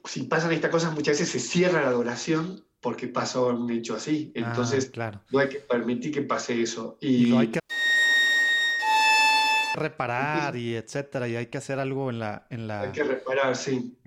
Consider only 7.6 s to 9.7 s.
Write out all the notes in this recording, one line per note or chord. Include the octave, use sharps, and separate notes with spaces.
A#6
A5